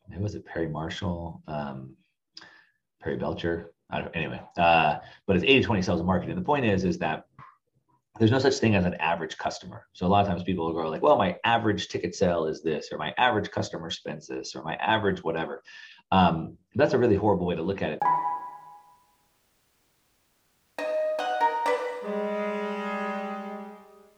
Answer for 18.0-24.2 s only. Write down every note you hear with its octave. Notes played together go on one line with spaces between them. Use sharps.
G#5 B5
D#5
D#5 F#5
A#4
B4 D5
G3 G#3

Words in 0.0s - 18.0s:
Who was it? Perry Marshall, um, Perry Belcher. I don't, anyway, uh, but it's 80 20 sales and marketing. The point is, is that there's no such thing as an average customer. So a lot of times people will go like, well, my average ticket sale is this, or my average customer spends this, or my average whatever. Um, that's a really horrible way to look at it.